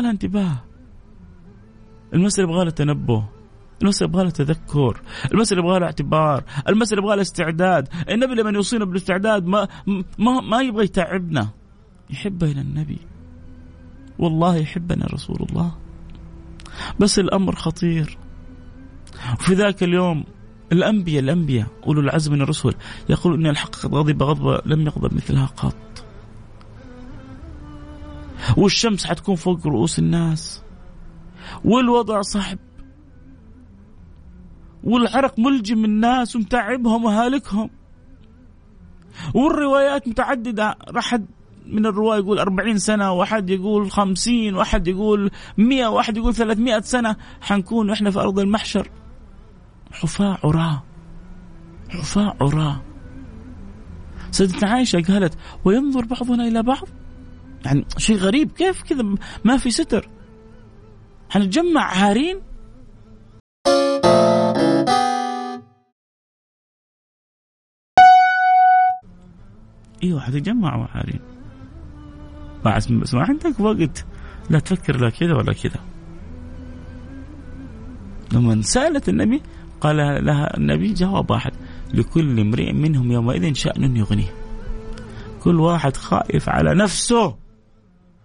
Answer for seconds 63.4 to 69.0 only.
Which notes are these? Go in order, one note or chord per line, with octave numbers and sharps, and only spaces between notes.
C#4 F4 C#5 D5 G#5
A#2 F3 A3 G#4
C#2 E3
B3 G4 G#4
F#5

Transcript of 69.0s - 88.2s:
إيوه حتتجمعوا عارين بس ما عندك وقت. لا تفكر لا كذا ولا كذا. لما سألت النبي قال لها النبي جواب واحد. لكل امرئ منهم يومئذ شأن يغنيه. كل واحد خائف على نفسه.